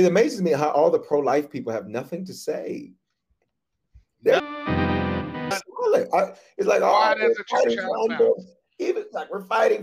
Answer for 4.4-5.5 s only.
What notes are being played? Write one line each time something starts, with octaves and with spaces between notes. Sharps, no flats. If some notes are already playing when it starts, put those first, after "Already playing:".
Already playing: D4
F2 C3 D#3 G3 B3 D#4
D#4 G4
D#4 G4
D4
D#3 B3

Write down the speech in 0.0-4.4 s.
amazes me how all the pro-life people have nothing to say. They're.